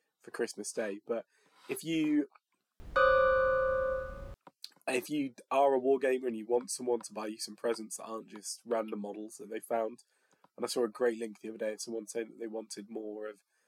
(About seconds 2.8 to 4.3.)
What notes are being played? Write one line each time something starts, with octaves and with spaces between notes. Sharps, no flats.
C5 C#5 D6 D#6 F#6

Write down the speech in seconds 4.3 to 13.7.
if you are a wargamer and you want someone to buy you some presents that aren't just random models that they found, and I saw a great link the other day of someone saying that they wanted more of